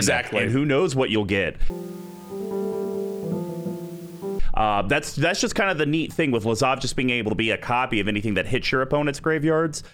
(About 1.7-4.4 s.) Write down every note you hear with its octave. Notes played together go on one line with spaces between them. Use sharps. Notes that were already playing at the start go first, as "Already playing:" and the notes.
Already playing: F3 G3
G3
A3
G3
A3
G3
A3
G3
E3
F3
E3
F3
G3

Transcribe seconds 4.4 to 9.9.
Uh, that's that's just kind of the neat thing with Lazav just being able to be a copy of anything that hits your opponent's graveyards.